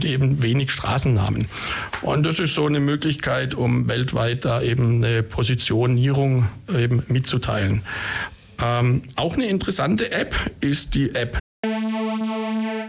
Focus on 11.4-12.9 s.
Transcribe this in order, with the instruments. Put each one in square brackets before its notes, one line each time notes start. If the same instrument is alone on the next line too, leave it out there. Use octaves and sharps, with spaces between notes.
[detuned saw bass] A3
A3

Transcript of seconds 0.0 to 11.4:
eben wenig Straßennamen. Und das ist so eine Möglichkeit, um weltweit da eben eine Positionierung eben mitzuteilen. Ähm, auch eine interessante App ist die App